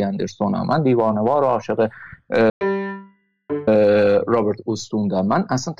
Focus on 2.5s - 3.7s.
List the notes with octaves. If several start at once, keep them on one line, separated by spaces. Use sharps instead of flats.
G3
D3